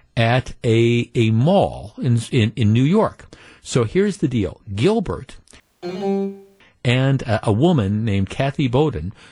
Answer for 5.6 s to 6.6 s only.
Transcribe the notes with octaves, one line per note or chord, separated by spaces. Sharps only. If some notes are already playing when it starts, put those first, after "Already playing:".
F3
F#3
G#3
G3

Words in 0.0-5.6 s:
at a, a mall in, in, in New York. So here's the deal. Gilbert